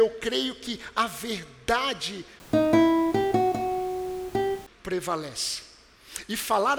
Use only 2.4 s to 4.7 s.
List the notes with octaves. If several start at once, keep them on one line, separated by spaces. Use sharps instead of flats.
D#4
E4
G4
F#4
F#4
G4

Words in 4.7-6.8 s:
prevalece. E falar